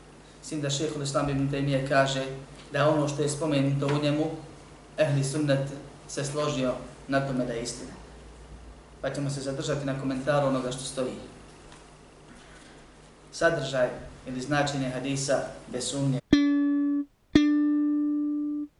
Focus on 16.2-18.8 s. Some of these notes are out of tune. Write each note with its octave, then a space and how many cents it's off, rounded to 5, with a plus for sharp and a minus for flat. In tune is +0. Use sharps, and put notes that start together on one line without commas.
D4 -40
D4 +10